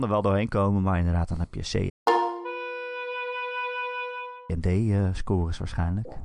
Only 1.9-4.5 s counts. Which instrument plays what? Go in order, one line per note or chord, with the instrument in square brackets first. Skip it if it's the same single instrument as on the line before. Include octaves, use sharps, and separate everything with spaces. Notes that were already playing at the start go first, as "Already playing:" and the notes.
[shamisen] F4 A#4
[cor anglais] B4